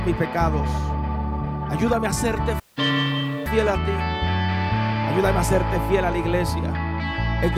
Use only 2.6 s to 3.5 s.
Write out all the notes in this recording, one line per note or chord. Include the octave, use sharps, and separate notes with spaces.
C#3 C#4 A4 A#4 D5 C6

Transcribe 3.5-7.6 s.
fiel a ti. Ayúdame a serte fiel a la iglesia. En